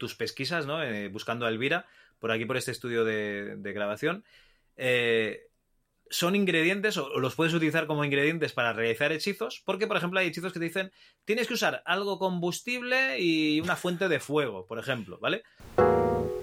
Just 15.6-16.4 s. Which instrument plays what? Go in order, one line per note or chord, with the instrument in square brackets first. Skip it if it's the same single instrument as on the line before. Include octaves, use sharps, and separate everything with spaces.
[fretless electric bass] E2 A2 G3 [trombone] A#3 [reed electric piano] F#4 G#4 [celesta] B4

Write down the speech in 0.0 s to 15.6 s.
tus pesquisas, ¿no? buscando a Elvira, por aquí por este estudio de, de grabación, son ingredientes o los puedes utilizar como ingredientes para realizar hechizos, porque por ejemplo hay hechizos que te dicen tienes que usar algo combustible y una fuente de fuego, por ejemplo, ¿vale?